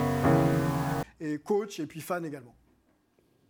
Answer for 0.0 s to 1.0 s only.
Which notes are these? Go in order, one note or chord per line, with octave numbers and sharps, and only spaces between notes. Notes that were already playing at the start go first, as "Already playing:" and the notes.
Already playing: F#2 C#3 B3
D#2 C#3 E3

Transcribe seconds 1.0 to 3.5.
et coach et puis fans également